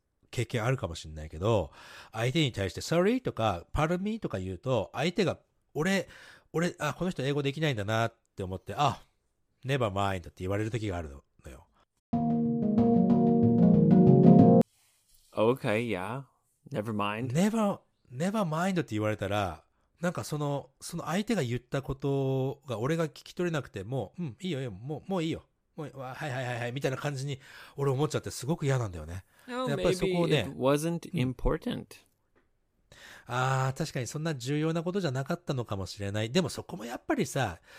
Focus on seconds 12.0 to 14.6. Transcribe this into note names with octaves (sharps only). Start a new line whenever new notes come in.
D#3 A#3
A#3
C#3
G#3
A#2 A#3
F#3 A#3
D#3 A#3
A#3
A#2
F3 G#3
D#3
F#3 A#3
C#3
F3 G#3 A#3
A#2 C4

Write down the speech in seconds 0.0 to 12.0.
経験あるかもしれないけど、相手に対して sorry? とか pardon me? とか言うと、相手が、俺、俺、あ、この人英語できないんだなって思って、あ、never mind って言われる時があるのよ。